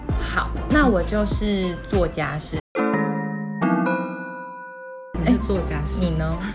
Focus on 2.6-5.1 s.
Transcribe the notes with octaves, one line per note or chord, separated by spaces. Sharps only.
A3 C#4 E4 A4 C5
D#3 G#3 A#6
F3 F#3 B3 C4 D#4 E4
C5 B5 F#6